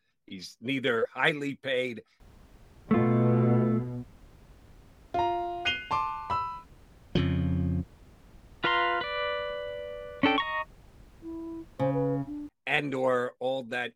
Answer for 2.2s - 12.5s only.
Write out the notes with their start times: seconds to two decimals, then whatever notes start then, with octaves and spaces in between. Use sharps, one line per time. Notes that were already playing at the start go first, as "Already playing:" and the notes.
2.91 B2 A3 F4
5.14 F4 A#5
5.65 F#6 C7 D#7 F7 G7
5.91 A5 C6 D6
6.30 B5 E6
7.15 F2 C#3 F3
8.64 F4 B4 F5 A#5 C6
9.01 B4 D5
10.23 C#4 D4 A4 G5
10.38 D#5 A#5 C#6
11.22 E4
11.79 C#3 C5
11.94 B4
12.26 D4